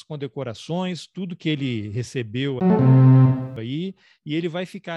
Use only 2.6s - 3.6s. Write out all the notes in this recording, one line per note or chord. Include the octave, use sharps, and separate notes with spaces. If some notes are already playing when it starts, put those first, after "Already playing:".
F#3
A3
C3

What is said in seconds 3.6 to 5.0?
aí, e ele vai ficar